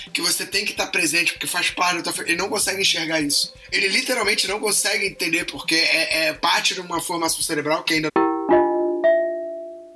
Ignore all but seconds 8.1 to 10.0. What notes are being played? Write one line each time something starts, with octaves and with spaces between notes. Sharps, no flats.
E4 G4 A#4 G5
D4 F4 D#5
E5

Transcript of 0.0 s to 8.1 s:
Que você tem que estar presente, porque faz parte da tua fa- Ele não consegue enxergar isso. Ele literalmente não consegue entender, porque é, é parte de uma formação cerebral que ainda